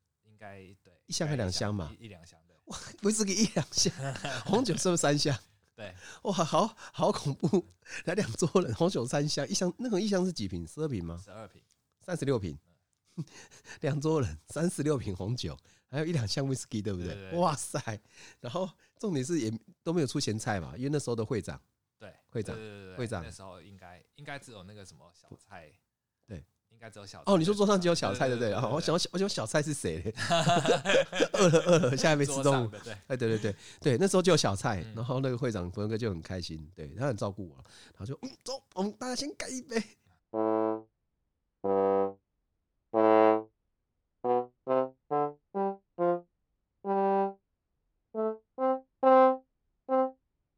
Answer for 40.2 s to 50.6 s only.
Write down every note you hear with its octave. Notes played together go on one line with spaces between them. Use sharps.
A2
G2
A2
B2
C3
D3
G3
F3
G3
A3
C4
C4
C4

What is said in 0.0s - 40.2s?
应该对，一箱还两箱嘛，一两箱对。哇，威士忌一两箱，红酒是不是三箱？对，哇，好好恐怖，来两桌人，红酒三箱，一箱那个一箱是几瓶？十二瓶吗？十二瓶。三十六瓶，两桌人，三十六瓶红酒，还有一两箱威士忌，对不对？哇塞！然后重点是也都没有出咸菜嘛，因为那时候的会长，对，会长，会长，那时候应该应该只有那个什么小菜，对，应该只有小哦。你说桌上只有小菜，对不对？我想，我想小菜是谁？饿了饿了，现在还没吃中午。对，哎，对对对对，那时候就有小菜，然后那个会长冯哥就很开心，对他很照顾我，然后就嗯，走，我们大家先干一杯，